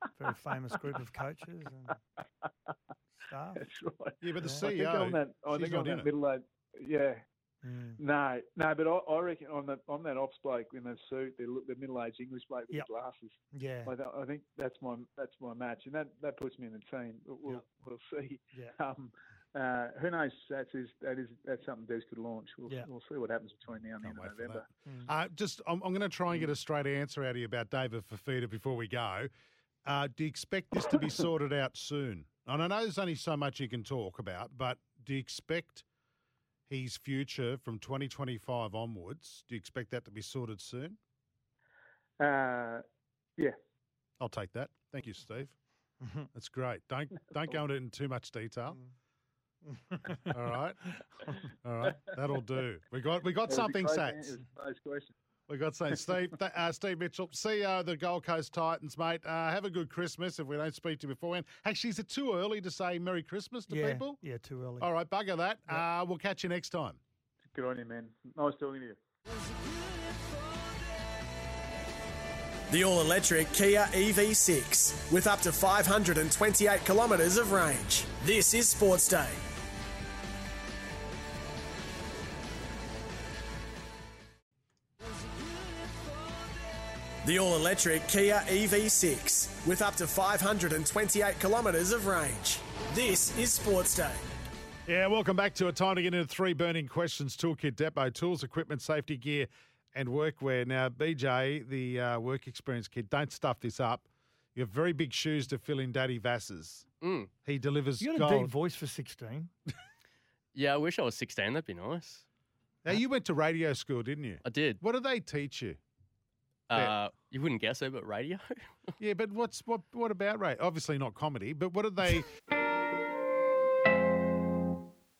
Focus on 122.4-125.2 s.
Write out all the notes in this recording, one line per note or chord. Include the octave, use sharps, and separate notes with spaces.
D4 A#4
C5
F2 G#3 E5